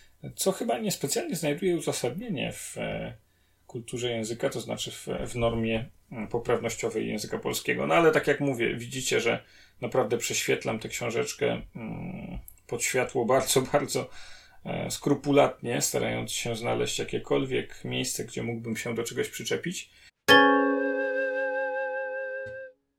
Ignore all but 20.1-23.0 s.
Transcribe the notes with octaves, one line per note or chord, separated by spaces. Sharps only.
C#4 G#4 B4 C5 G#5 G#6 A6 G7